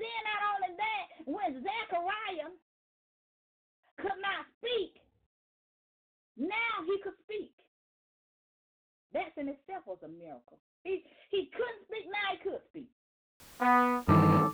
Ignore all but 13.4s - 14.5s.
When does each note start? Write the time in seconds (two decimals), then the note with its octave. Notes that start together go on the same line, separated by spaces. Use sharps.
13.61 B3
14.08 G2 D#3 E3 A4 D6